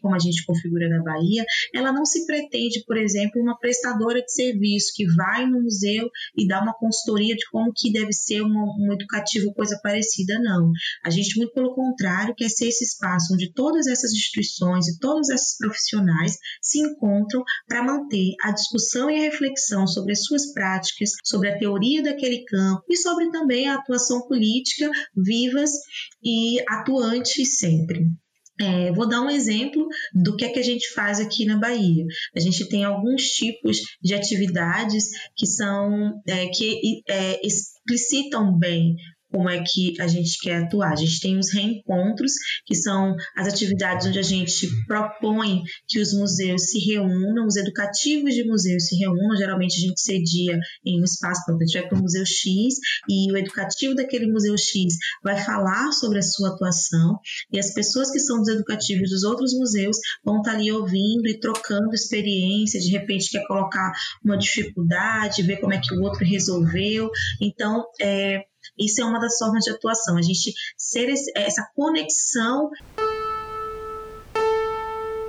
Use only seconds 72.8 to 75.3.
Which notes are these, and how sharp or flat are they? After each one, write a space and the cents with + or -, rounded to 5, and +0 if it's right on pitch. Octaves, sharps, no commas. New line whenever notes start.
A4 -15
A4 +5